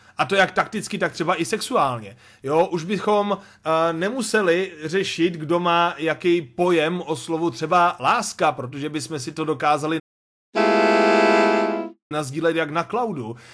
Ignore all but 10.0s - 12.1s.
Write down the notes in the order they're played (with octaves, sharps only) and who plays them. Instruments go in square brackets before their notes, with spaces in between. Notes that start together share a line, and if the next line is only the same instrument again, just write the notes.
[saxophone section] G#3 A3 B3 E4 F4 G4